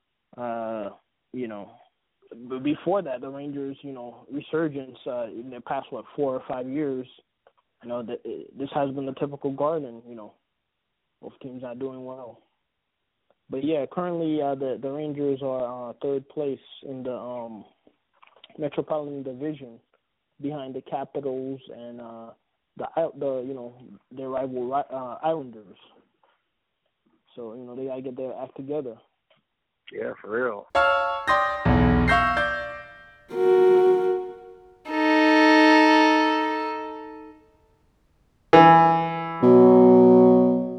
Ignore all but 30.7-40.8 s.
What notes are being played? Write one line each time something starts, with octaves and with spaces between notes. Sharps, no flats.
C#5 F5 A5 C#6 E6 F6
D5 G5 C6 D#6 G6 A#6
B1 E2
F5 C#6 E6 G6 A#6 C7
D5 G6
F#4 A#4
D#4 A4
E3
B2 F#3